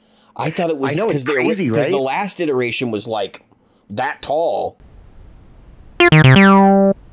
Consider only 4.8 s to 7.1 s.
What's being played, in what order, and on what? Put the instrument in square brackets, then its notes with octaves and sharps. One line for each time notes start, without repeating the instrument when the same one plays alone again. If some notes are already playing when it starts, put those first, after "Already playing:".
[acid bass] F4
D#3
C3
G3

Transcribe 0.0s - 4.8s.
I thought it was because they were- crazy, the last iteration was like that tall.